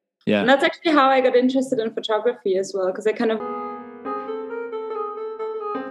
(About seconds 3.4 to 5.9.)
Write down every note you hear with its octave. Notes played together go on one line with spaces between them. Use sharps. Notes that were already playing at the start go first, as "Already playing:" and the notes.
Already playing: A#3 B3 G#4
C4 G#4
A4
A#4
A4
A4
G#4
A4
A4
A4
G#4
C4